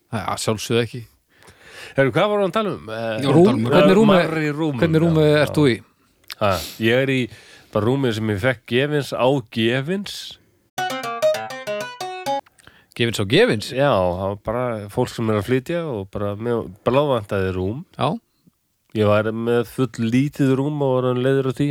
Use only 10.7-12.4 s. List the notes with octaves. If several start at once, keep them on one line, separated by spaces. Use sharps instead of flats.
F#4
C4
A#3
D#5
A2
C4
G#3
B4
F#4
C#4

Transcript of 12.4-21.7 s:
Gefins á gefins Já, það var bara fólk sem er að flytja og bara með blávandaði rúm. Já, Ég var með full lítið rúm og var hann leiður á því.